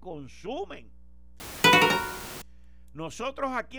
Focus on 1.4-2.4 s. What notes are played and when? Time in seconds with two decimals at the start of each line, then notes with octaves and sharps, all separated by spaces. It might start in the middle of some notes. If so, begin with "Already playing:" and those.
1.64 B4
1.73 F#4
1.81 A#4
1.90 A#5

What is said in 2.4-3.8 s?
Nosotros aquí